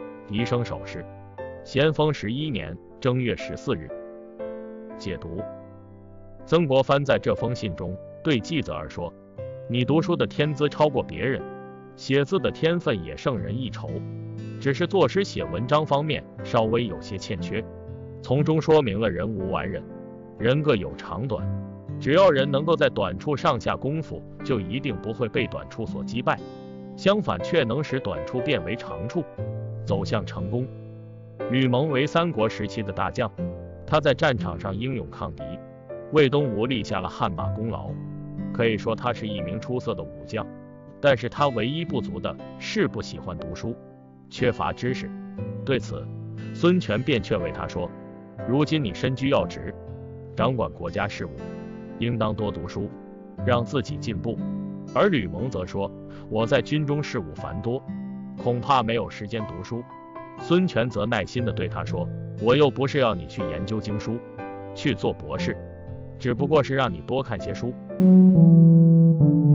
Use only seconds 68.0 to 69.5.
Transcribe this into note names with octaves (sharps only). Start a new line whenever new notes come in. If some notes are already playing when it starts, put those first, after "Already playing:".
Already playing: F#3
E3
D3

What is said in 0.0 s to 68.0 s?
笛声手势，咸丰十一年正月十四日。解读：曾国藩在这封信中对季泽儿说：“你读书的天资超过别人，写字的天分也胜人一筹，只是作诗写文章方面稍微有些欠缺。”从中说明了人无完人，人各有长短，只要人能够在短处上下功夫，就一定不会被短处所击败，相反却能使短处变为长处，走向成功。吕蒙为三国时期的大将，他在战场上英勇抗敌，为东吴立下了汗马功劳，可以说他是一名出色的武将。但是他唯一不足的是不喜欢读书，缺乏知识。对此，孙权便劝慰他说。如今你身居要职，掌管国家事务，应当多读书，让自己进步。而吕蒙则说：“我在军中事务繁多，恐怕没有时间读书。”孙权则耐心地对他说：“我又不是要你去研究经书，去做博士，只不过是让你多看些书，